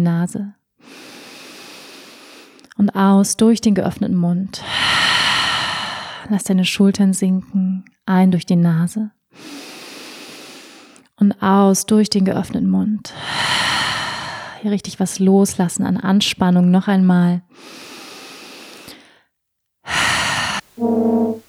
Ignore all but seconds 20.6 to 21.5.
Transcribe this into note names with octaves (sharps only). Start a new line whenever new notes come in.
G#2 A3 A#3